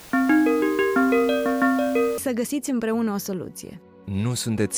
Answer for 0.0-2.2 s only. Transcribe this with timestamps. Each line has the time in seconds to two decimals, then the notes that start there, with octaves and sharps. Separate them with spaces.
0.13 C4
0.29 D#4
0.46 A#4
0.62 G4
0.79 G4
0.96 C4
1.12 A#4
1.29 D5
1.46 C4
1.62 C4
1.79 D5
1.95 A#4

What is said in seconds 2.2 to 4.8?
să găsiți împreună o soluție. Nu sunteți